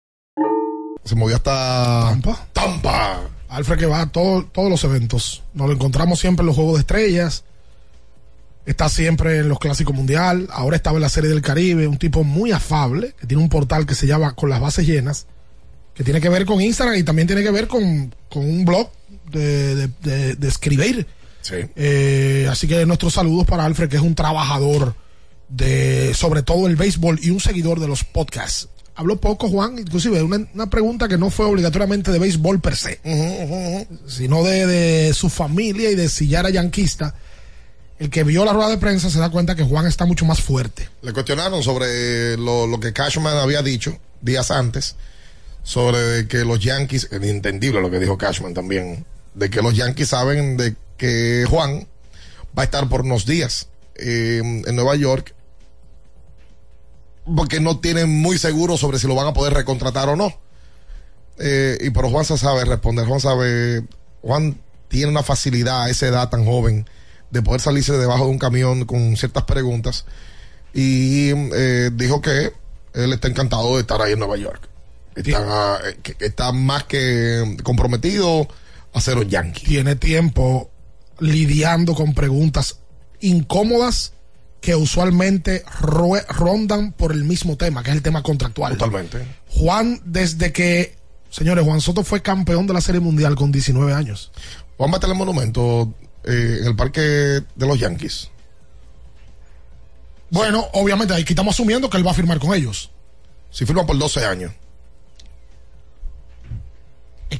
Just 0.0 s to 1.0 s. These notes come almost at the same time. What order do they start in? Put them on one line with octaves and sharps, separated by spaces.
D#4 E4 A4